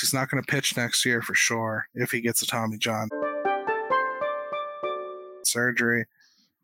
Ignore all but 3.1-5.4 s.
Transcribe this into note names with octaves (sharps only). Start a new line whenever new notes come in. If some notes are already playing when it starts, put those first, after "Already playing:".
Already playing: D4 A4 C5
D5
G4 G5
A4 A5
C5 C6
D5 D6
D5 D6
F#4 A4 C5 D5 D6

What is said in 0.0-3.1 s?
He's not going to pitch next year for sure if he gets a Tommy John